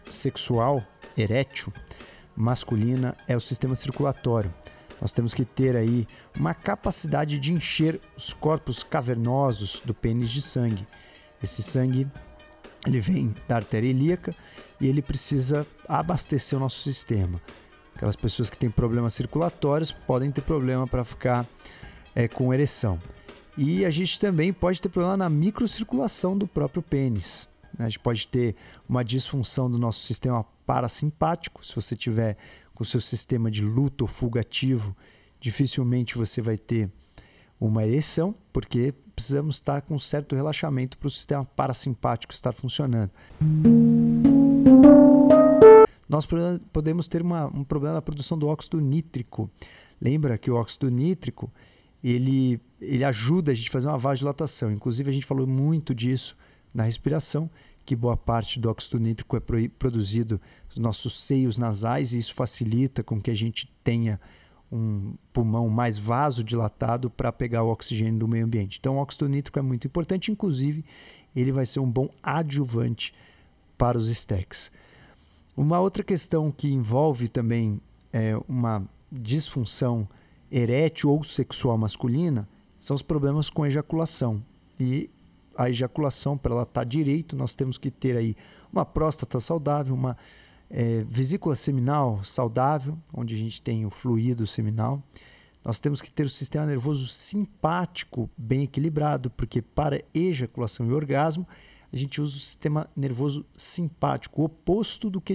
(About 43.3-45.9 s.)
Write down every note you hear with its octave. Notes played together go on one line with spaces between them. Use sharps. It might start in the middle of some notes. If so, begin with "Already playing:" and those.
D#3
A#3
C#4
C4
D4
D#5
A4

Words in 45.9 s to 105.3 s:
Nós podemos ter uma, um problema na produção do óxido nítrico. Lembra que o óxido nítrico ele, ele ajuda a gente a fazer uma vasodilatação. Inclusive, a gente falou muito disso na respiração, que boa parte do óxido nítrico é produzido nos nossos seios nasais e isso facilita com que a gente tenha um pulmão mais vasodilatado para pegar o oxigênio do meio ambiente. Então, o óxido nítrico é muito importante, inclusive, ele vai ser um bom adjuvante para os stacks. Uma outra questão que envolve também é, uma disfunção erétil ou sexual masculina são os problemas com ejaculação. E a ejaculação, para ela estar tá direito, nós temos que ter aí uma próstata saudável, uma é, vesícula seminal saudável, onde a gente tem o fluido seminal. Nós temos que ter o sistema nervoso simpático bem equilibrado, porque para ejaculação e orgasmo, a gente usa o sistema nervoso simpático, o oposto do que